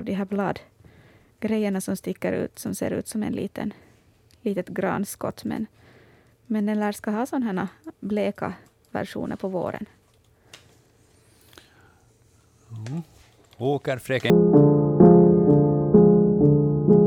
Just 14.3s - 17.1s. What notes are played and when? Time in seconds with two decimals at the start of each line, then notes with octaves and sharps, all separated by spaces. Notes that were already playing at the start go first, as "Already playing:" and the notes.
Already playing: F3 G#3
14.53 D3
15.00 F3 G#3
15.47 D3
15.94 F3 G#3
16.40 D3
16.88 F3 G#3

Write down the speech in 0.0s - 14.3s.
av de här bladgrejerna som sticker ut, som ser ut som en liten litet granskott. Men, men den lär ska ha sådana här bleka versioner på våren. Åkerfräken.